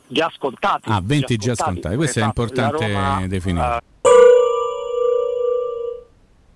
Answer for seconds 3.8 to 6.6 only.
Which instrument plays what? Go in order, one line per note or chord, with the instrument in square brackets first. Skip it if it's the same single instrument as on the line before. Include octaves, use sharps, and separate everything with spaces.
[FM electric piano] A#4 B4 C#5 D6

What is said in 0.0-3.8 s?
già scontati. Ah, 20 già scontati, questo è Esatto, importante la Roma, definire.